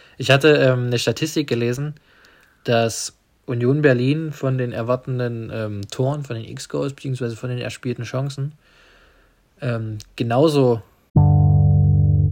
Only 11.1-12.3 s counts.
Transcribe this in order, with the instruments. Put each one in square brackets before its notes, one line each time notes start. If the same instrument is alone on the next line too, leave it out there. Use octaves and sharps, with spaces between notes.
[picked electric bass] D#1 G2 D3 G3